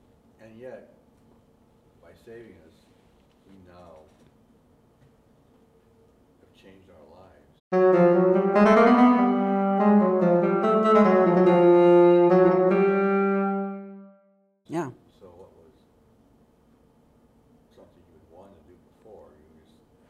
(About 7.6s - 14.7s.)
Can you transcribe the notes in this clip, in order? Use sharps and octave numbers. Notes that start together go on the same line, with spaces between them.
F#3
F3
F#3
G3
G#3
A3
A#3
B3
B3
G3
G#3
F#3
F3
G3
A3
A3
G#3
F#3
F3
F#3
F3
F#3
F3
F#3
G3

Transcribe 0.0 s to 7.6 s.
And yet, by saving us, we now have changed our lives.